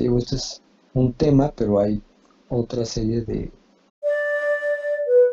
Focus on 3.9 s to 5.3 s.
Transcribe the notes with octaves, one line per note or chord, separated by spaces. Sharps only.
D5
B4